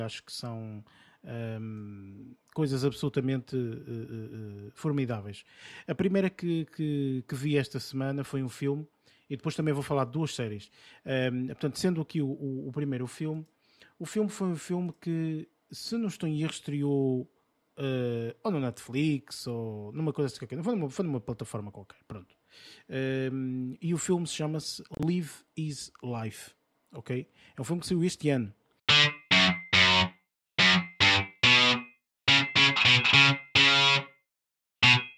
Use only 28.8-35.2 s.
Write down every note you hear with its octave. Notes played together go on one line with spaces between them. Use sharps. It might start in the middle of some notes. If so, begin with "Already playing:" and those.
D3
F#2
F#2
F#2
G2
B2
C#3
C#3
B2
C#3
C#3
B2